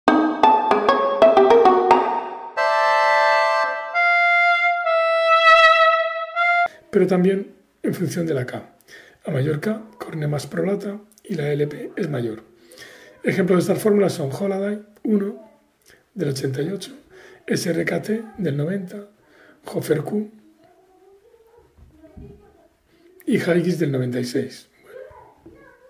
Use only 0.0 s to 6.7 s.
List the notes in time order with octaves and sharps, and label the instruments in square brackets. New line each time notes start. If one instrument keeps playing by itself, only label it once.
[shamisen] D#4
A5
G#3
C#5
E5
G4
A#4
F#4
A#5
[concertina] C5 D5 E5 A5
[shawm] F5
E5
F5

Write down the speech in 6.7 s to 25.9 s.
pero también en función de la K. A mayor K, córnea más prolata y la LP es mayor. Ejemplos de estas fórmulas son Holaday 1 del 88, SRKT del 90, Hofer Q y Huygens del 96.